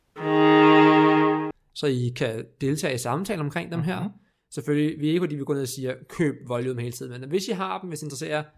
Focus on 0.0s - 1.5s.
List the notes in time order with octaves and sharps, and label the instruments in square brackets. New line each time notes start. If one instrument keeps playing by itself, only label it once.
[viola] D#3 G#4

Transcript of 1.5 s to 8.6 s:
så I kan deltage i samtalen omkring dem Mhm. her. Selvfølgelig, vi er ikke fordi, vi går ned og siger, køb volume hele tiden, men hvis I har dem, hvis I interesserer,